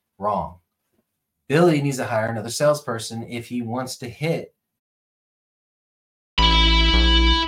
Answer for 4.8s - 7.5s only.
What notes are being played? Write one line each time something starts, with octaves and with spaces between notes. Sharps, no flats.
A1 E4 B5
A#1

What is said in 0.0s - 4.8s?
Wrong. Billy needs to hire another salesperson if he wants to hit